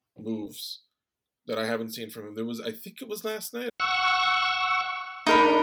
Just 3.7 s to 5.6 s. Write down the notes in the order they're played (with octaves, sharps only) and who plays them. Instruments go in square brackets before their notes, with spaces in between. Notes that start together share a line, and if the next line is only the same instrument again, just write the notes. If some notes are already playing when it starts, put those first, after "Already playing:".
[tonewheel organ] F#5 C#6 E6
[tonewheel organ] D4 [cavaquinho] D#4 A#4 B5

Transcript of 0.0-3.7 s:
moves that I haven't seen from him. There was, I think it was last night.